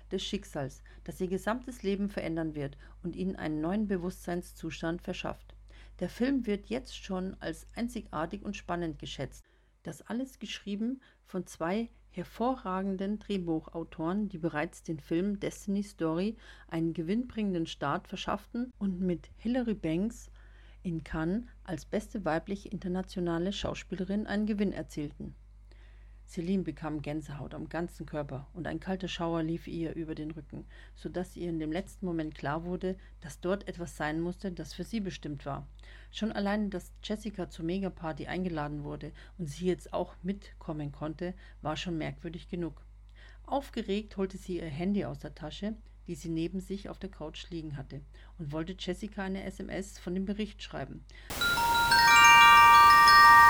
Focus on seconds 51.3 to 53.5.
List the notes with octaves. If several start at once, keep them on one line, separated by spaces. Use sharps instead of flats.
F6
A#5
F6
A#5 G6
A#6
D6 F6 D7
F7
A#5 D7
D6 F6
A#5
D6 G6
A#5 A#6
D6 G6 A#6
A#5